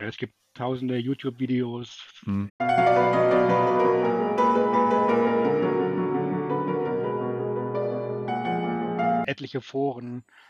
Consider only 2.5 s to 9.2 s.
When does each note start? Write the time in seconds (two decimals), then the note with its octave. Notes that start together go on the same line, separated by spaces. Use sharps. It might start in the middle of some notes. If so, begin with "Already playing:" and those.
2.60 B2 F5
2.69 F#5
2.78 F#3 F5
2.86 D5
2.95 B2 B4
3.13 F#3 D#5
3.31 B2 D5
3.49 F#3 B4
3.66 B2 B4
3.79 F#3 A#4
4.03 A#2 A#4
4.19 G#3
4.37 A#2 B4
4.55 G#3 B4
4.73 A#2 B4
4.91 G#3 B4
5.08 A#2 A#4
5.26 G#3 A#4
5.44 D3 A#4
5.62 F#3 A#4
5.79 D3
5.98 F#3
6.14 D3
6.32 F#3
6.50 D3 B4
6.68 F#3 A#4
6.85 B2 A#4
7.03 G#3 B4
7.20 B2
7.39 G#3
7.56 B2 B4
7.74 G#3 D5
7.91 B2
8.09 G#3
8.27 A#2 F#5
8.45 F3 G#3 F#5
8.63 A#2
8.81 F3 G#3
8.98 A#2 F5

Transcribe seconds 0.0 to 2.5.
Es gibt tausende YouTube-Videos, hm.